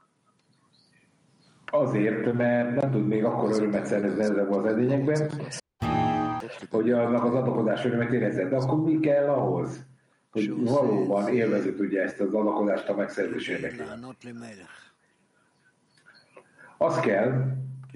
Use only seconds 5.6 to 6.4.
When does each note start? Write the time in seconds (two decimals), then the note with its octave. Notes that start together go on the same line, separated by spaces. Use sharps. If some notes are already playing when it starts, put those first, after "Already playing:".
5.82 A#2 E3 D4 D#4 G#4 G5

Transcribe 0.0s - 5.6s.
Azért, mert nem tud még akkor örömet szerezni ezekben az edényekben,